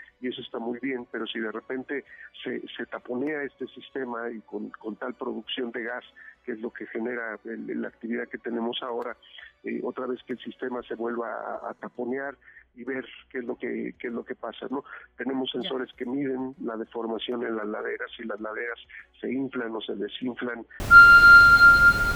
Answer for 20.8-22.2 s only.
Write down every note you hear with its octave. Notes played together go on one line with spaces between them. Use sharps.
F6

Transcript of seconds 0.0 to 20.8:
y eso está muy bien, pero si de repente se, se taponea este sistema y con, tal producción de gas, que es lo que genera la actividad que tenemos ahora, eh, otra vez que el sistema se vuelva a, taponear y ver qué es lo que qué es lo que pasa no tenemos sensores que miden la deformación en las laderas y las laderas se inflan o se desinflan